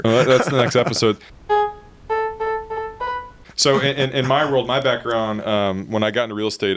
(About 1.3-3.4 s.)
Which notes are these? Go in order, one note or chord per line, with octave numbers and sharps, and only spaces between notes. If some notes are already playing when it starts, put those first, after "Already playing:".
G#4
A4
A4
A4
B4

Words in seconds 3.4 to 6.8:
So, in, in, in my world, my background, um, when I got into real estate,